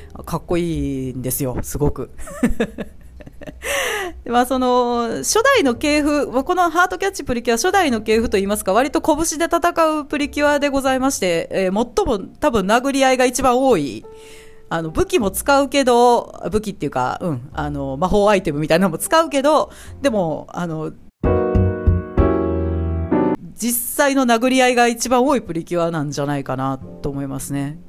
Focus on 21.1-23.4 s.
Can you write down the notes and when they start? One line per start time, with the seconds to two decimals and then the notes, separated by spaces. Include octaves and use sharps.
21.23 F2 F#3 A#3 D#4 F#4 B4
21.55 F#2
21.86 F2
22.17 E2 F#3 A#3 C#4 E4 G4
23.11 C3 D#3 F#3 B3 D4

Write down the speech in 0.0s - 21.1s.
かっこいいんですよすごく。まあその、初代の系譜、このハートキャッチプリキュア初代の系譜といいますか、割と拳で戦うプリキュアでございまして、え、最も多分殴り合いが一番多い。あの、武器も使うけど、武器っていうか、うん、あの、魔法アイテムみたいなのも使うけど、でも、あの、